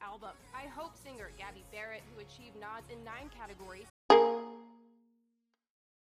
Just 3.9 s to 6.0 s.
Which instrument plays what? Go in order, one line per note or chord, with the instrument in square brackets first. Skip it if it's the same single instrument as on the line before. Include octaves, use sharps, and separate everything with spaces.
[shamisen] A#3 G#4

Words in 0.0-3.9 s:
album. I Hope singer Gabby Barrett, who achieved nods in nine categories,